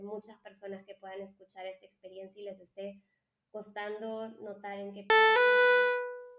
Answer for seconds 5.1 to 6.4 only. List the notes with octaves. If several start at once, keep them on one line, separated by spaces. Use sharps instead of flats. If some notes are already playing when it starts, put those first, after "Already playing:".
Already playing: A4
B4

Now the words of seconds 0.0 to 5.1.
muchas personas que puedan escuchar esta experiencia y les esté costando notar en qué